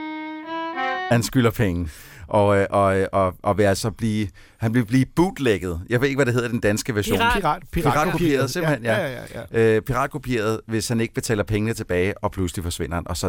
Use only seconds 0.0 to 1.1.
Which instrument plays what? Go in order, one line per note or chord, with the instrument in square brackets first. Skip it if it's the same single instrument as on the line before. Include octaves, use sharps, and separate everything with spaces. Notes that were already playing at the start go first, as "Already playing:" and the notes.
Already playing: [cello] D#4
E4
[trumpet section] C4 [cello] F#4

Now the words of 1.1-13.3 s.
Han skylder penge. Og, øh, og, øh, og, og vil altså blive, han vil blive bootlegget. Jeg ved ikke, hvad det hedder den danske version. Pirat. Pirat, Piratkopieret, simpelthen, ja. ja, ja, ja. Øh, piratkopieret, hvis han ikke betaler pengene tilbage, og pludselig forsvinder han, og så er